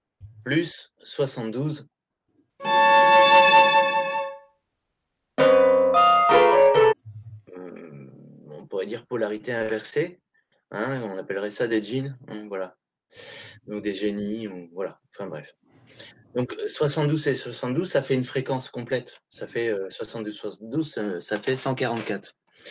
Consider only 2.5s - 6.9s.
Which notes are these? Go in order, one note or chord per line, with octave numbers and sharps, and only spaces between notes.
C#5 A5
F#2 C4 B4 C5 D#5
F5 D#6
A3 F4 G#4 B4 A#5
C#5 D5
C3 A4 B4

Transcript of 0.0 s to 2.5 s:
plus 72,